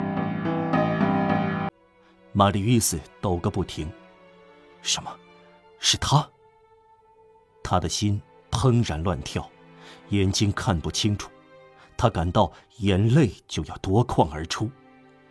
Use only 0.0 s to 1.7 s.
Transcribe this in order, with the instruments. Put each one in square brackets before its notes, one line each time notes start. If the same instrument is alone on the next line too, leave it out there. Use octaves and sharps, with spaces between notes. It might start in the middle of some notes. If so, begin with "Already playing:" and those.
Already playing: [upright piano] A1 G2 E3
A1
E3
A1 D#5
G2
A1